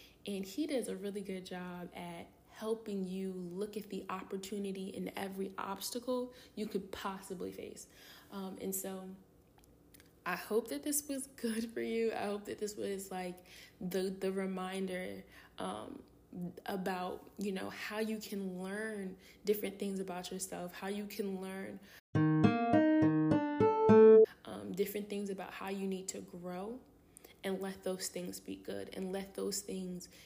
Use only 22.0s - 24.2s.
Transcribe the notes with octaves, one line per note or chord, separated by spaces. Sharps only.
D#3
A#3
D#4
D#3
D4
A4
A3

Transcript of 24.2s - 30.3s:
um, different things about how you need to grow and let those things be good and let those things